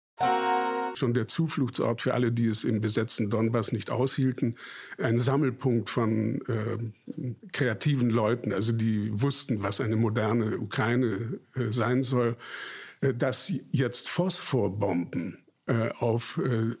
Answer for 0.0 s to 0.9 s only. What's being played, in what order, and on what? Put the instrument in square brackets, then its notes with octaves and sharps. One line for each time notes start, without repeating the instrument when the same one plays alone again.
[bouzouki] A#3 C4 F#5 [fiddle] F#4 A#5 [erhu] A#4